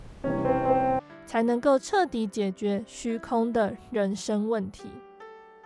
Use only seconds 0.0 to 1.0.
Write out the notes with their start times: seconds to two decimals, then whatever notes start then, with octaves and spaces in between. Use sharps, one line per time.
0.24 C3 E3 G3 C#4
0.45 C4
0.65 C4